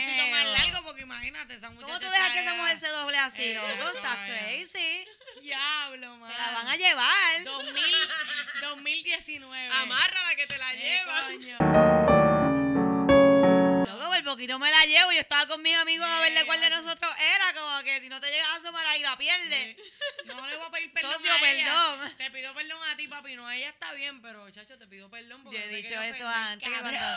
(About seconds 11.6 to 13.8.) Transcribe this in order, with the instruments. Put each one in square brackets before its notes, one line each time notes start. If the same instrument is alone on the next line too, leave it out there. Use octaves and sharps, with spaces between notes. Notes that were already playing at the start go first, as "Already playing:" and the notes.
Already playing: [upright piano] D#2 D#3 F#3 A3
[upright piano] D#2 [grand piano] D#5
[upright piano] D#3 F#3 A3 [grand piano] D5
[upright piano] C#3
F#3 A3
[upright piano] C#3 [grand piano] C#5
[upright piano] F#3 A3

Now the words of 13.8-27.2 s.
Loco, por poquito me la llevo. Yo estaba con mis amigos a ver de cuál de nosotros era. Como que si no te llegas a asomar ahí, la pierdes. No le voy a pedir perdón Socio, a ella. perdón. Te pido perdón a ti, papi. No, ella está bien, pero, chacho, te pido perdón porque Yo he dicho eso antes, que cuando